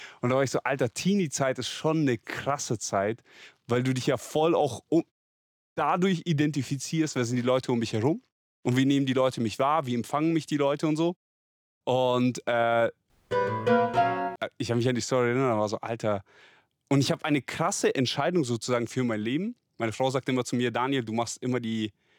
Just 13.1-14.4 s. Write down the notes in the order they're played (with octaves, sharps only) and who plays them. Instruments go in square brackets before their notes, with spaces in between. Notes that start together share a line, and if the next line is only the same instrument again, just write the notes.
[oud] G3 B4
A2
A#3 B4
F#3 C#4 F5